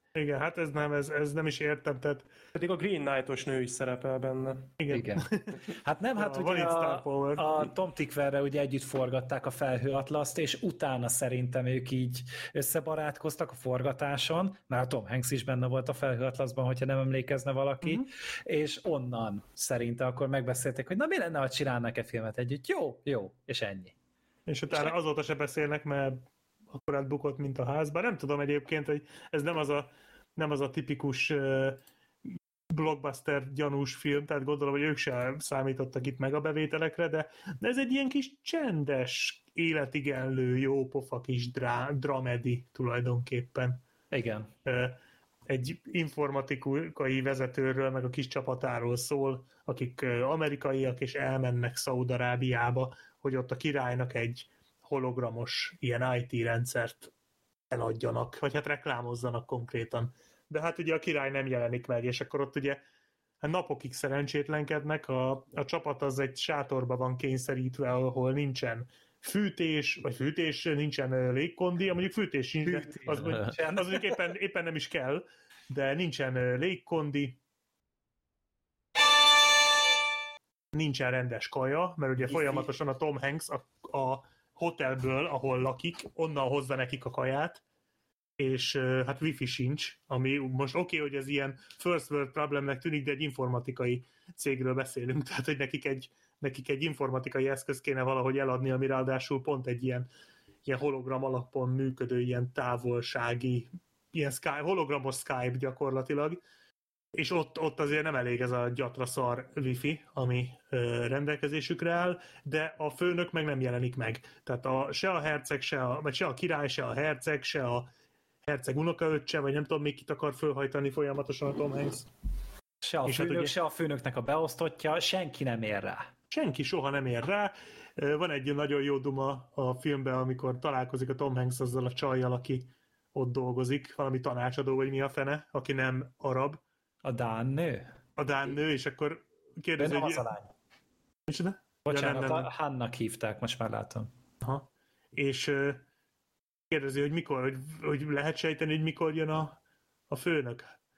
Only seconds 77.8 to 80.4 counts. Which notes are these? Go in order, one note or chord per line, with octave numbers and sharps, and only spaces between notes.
D5 A5